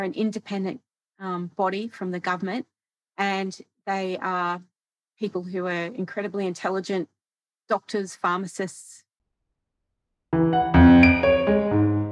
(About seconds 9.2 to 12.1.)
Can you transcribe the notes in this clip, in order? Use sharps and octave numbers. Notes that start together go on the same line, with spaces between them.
E3
F#5
F2
D7
C#5
G#3
G#2